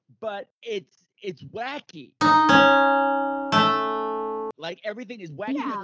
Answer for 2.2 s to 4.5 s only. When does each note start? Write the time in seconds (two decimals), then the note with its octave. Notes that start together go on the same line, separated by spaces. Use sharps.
2.21 D#4
2.49 C#4
3.52 A3